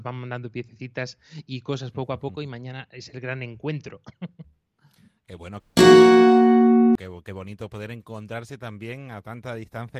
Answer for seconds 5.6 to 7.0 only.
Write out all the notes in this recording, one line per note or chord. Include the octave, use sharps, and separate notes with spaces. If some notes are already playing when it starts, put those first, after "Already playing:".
A#3 F#4 F#5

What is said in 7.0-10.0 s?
qué, qué, bonito poder encontrarse también a tanta distancia,